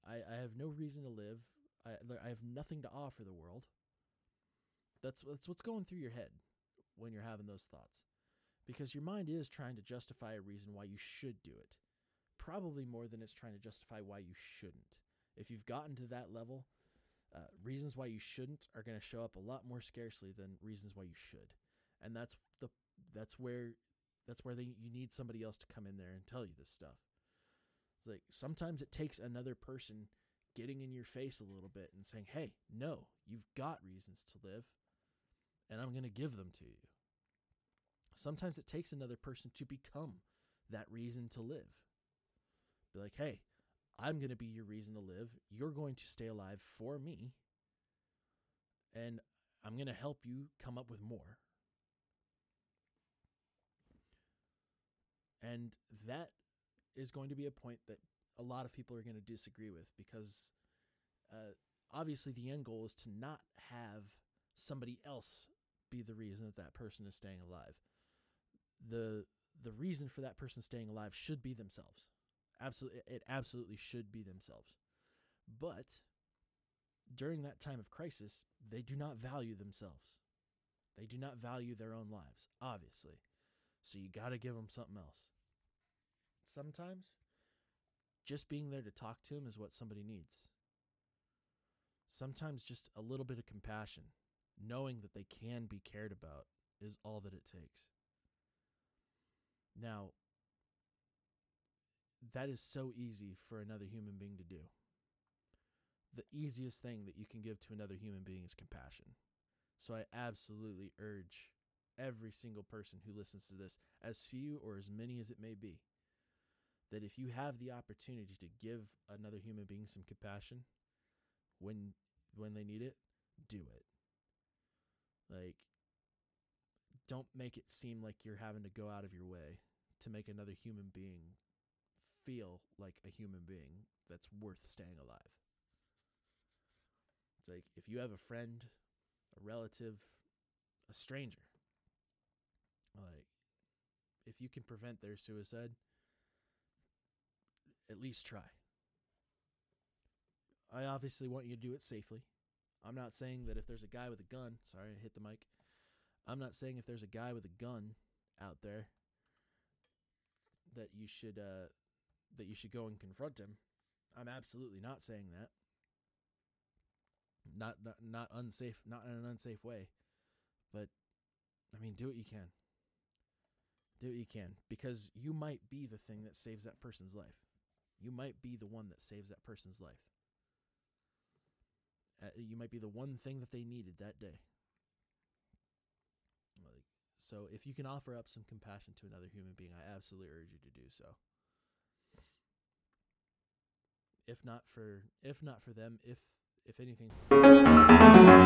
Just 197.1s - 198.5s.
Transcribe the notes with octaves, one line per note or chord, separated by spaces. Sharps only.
C#3
C#4
D#2
E6
E2
A3
F#3
F#2